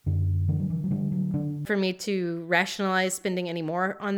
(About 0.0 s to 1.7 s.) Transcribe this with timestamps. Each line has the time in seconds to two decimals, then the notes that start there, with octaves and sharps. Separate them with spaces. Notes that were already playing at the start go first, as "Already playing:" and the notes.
0.06 F#2 D3
0.49 D3 E3
0.60 F#3
0.70 E3
0.84 F#3
0.91 D3 G3
1.12 F#3
1.34 D3 D4